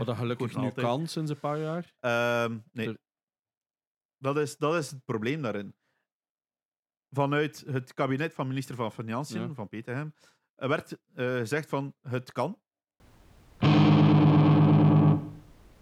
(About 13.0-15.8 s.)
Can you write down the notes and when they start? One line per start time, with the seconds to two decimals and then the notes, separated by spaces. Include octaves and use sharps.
13.63 G#2 D3 D#3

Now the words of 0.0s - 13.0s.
Wat dat gelukkig Kost nu altijd. kan sinds een paar jaar. Ehm, nee. Dat is, dat is het probleem daarin. Vanuit het kabinet van minister van Financiën, Ja. van Peterhem, er werd eh, gezegd van het kan.